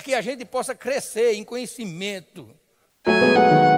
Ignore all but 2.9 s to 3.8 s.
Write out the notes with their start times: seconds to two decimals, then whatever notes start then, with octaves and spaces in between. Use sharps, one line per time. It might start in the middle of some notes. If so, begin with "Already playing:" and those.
3.06 F#3 A3 G#5
3.21 G#3 B3
3.35 F#3 A3 F#5
3.50 D#3 F#3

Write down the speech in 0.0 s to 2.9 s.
que a gente possa crescer em conhecimento,